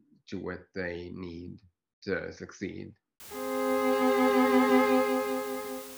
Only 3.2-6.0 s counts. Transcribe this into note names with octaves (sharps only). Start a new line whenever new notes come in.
C4 G#4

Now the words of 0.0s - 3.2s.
to what they need to succeed